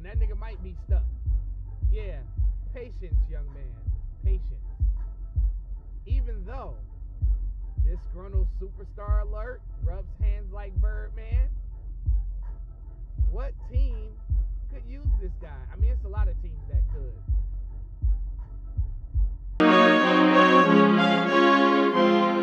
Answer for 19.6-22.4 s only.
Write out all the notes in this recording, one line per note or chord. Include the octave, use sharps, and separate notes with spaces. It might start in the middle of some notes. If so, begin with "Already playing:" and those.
Already playing: F#3 A#3 D#4
C#5
F#3 C4 D#4
C#5
F3 G#3 C#4
F5
G#3 C#4 F4 C#5
F3 G#3 C4 F4 C6